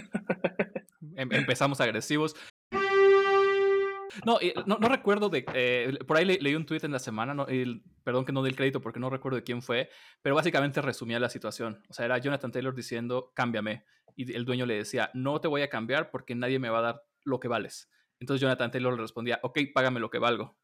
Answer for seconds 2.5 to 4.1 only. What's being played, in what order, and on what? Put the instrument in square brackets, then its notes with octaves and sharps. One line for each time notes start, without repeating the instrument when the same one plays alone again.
[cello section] G4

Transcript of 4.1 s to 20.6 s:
No, no, no, recuerdo de. Eh, por ahí leí un tweet en la semana, no, perdón que no dé el crédito porque no recuerdo de quién fue, pero básicamente resumía la situación. O sea, era Jonathan Taylor diciendo, cámbiame. Y el dueño le decía, no te voy a cambiar porque nadie me va a dar lo que vales. Entonces Jonathan Taylor le respondía, ok, págame lo que valgo.